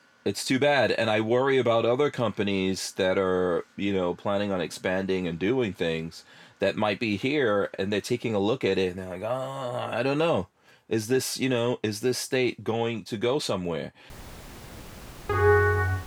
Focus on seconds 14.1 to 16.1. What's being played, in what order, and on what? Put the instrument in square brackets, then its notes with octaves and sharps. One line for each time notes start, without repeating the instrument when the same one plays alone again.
[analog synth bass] F#2 [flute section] F#4 [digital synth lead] G#4